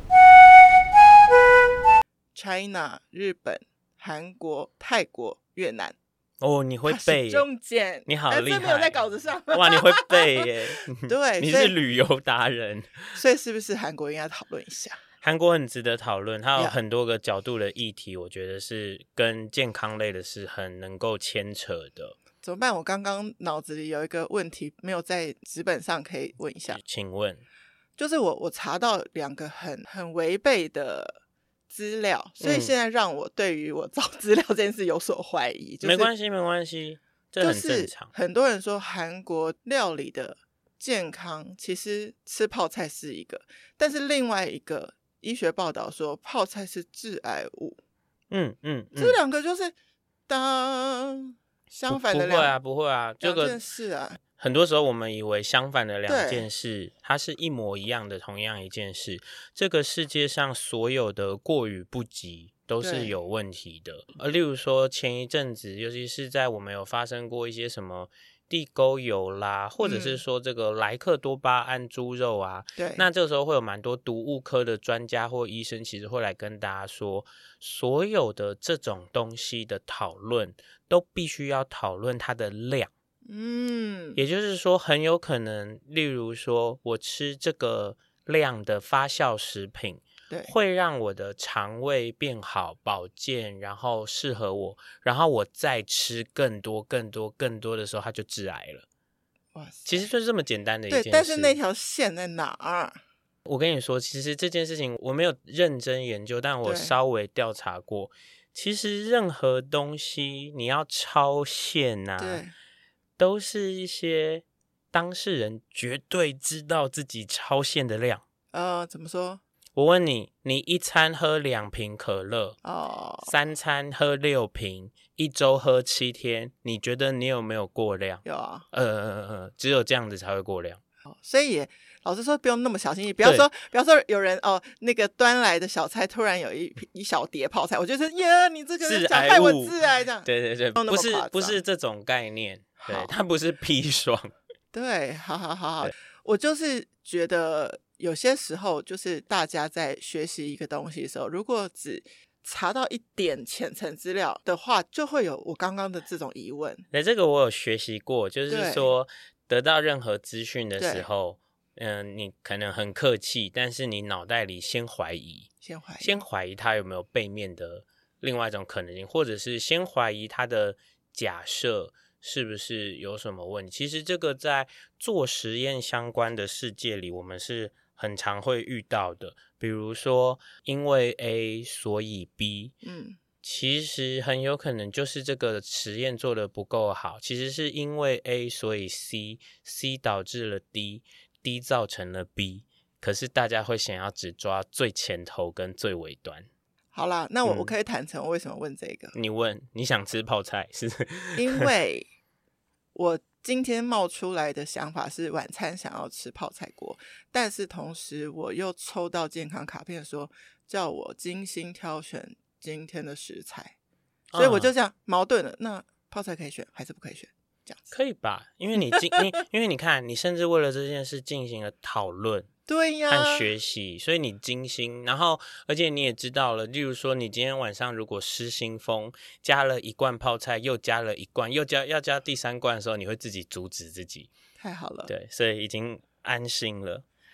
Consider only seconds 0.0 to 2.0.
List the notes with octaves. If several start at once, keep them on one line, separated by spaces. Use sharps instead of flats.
F#5
G#5
B4
A5